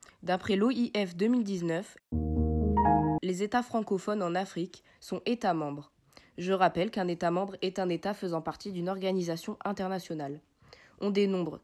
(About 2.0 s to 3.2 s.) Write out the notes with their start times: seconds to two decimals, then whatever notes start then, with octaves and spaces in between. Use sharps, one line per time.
2.12 D#2
2.36 D#2
2.61 G#3
2.77 A#5
2.85 D#3 F5 G#5